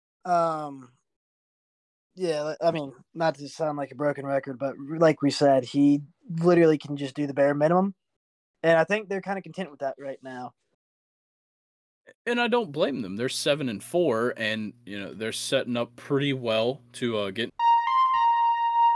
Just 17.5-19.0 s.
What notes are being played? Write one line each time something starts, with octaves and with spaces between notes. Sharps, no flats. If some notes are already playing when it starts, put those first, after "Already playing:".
A#5
A#5
C6
A#5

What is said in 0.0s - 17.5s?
Um, yeah, I mean, not to sound like a broken record, but like we said, he literally can just do the bare minimum, and I think they're kind of content with that right now. And I don't blame them. They're seven and four, and you know they're setting up pretty well to uh, get